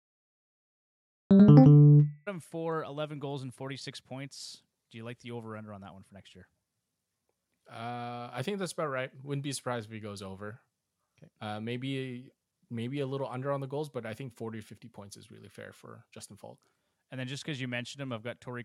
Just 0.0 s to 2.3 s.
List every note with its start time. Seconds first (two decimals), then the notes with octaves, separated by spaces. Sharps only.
1.31 G3
1.40 G#3
1.48 D3
1.57 C4
1.66 D3